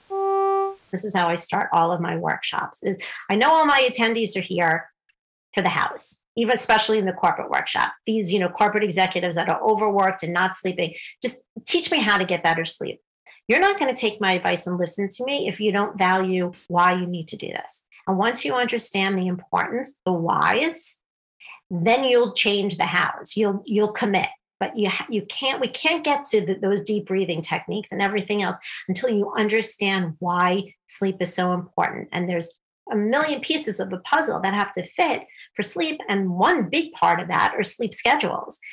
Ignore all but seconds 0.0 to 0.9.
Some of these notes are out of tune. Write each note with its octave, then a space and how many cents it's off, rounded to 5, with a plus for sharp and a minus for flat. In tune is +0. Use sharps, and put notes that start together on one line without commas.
G4 -10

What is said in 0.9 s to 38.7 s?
this is how i start all of my workshops is i know all my attendees are here for the house even especially in the corporate workshop. These you know corporate executives that are overworked and not sleeping just teach me how to get better sleep. You're not going to take my advice and listen to me if you don't value why you need to do this and once you understand the importance, the whys, then you'll change the hows. You'll you'll commit. But you you can't we can't get to the, those deep breathing techniques and everything else until you understand why sleep is so important. And there's a million pieces of the puzzle that have to fit for sleep. And one big part of that are sleep schedules.